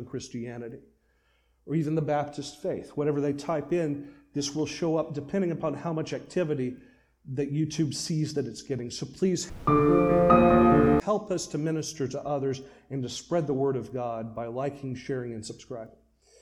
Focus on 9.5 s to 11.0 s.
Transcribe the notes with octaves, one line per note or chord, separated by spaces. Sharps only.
D3 D6
F3
F3
D#2 D#6
D#2
D3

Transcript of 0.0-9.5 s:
Christianity or even the Baptist faith. Whatever they type in, this will show up depending upon how much activity that YouTube sees that it's getting. So please